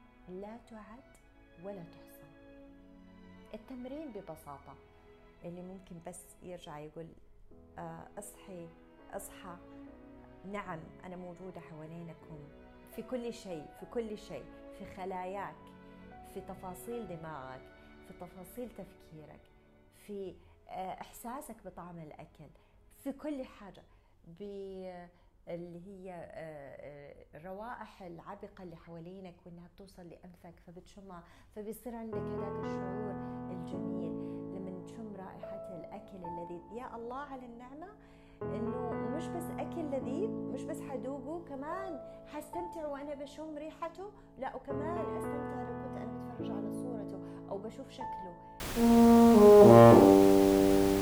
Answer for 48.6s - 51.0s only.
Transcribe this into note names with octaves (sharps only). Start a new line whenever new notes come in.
A#3
G#3
A#2
G2